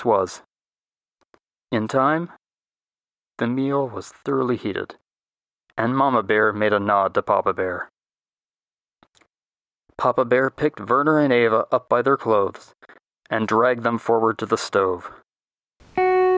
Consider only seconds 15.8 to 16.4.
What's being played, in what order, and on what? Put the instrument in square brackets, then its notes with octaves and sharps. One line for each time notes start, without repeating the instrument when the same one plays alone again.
[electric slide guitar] F#4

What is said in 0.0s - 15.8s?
was. In time, the meal was thoroughly heated, and Mama Bear made a nod to Papa Bear. Papa Bear picked Werner and Ava up by their clothes and dragged them forward to the stove.